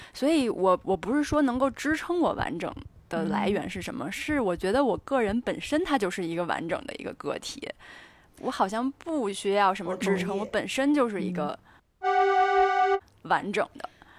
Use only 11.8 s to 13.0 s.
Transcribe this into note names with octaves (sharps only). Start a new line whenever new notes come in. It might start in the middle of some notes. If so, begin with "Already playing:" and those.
G4 F#5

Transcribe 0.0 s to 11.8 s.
所以我我不是说能够支撑我完整的来源是什么，是我觉得我个人本身它就是一个完整的一个个体，我好像不需要什么支撑，我本身就是一个